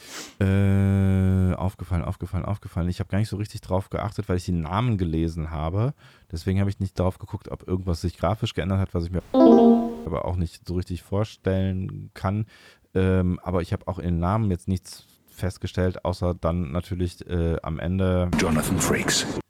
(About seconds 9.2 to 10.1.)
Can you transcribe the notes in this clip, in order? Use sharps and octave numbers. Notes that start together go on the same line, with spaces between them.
C4
E4
A#3
G4
A#3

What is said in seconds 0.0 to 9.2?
Äh, aufgefallen, aufgefallen, aufgefallen. Ich habe gar nicht so richtig drauf geachtet, weil ich die Namen gelesen habe. Deswegen habe ich nicht darauf geguckt, ob irgendwas sich grafisch geändert hat, was ich mir